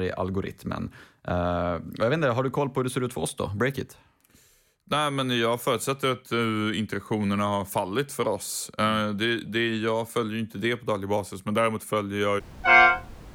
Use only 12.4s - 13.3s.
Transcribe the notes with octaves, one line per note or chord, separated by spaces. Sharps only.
A#3 F4 C5 F#5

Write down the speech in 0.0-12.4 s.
i algoritmen. Uh, jag vet inte, har du koll på hur det ser ut för oss då? Breakit? Nej, men jag förutsätter att eh, uh, interaktionerna har fallit för oss. Uh, det, det, jag följer ju inte det på daglig basis, men däremot följer jag